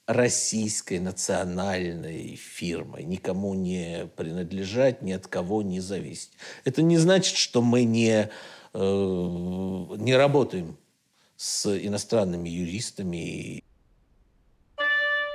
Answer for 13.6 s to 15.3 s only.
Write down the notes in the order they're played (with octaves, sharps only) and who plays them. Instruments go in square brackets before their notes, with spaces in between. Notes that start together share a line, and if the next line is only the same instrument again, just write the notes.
[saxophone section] D5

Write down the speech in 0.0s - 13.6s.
российской национальной фирмой, никому не принадлежать, ни от кого не зависеть. Это не значит, что мы не, э, не работаем с иностранными юристами